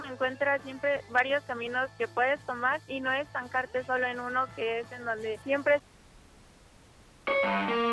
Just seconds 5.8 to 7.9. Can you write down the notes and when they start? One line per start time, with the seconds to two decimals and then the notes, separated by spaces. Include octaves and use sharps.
7.28 C#5
7.43 G2
7.68 A#3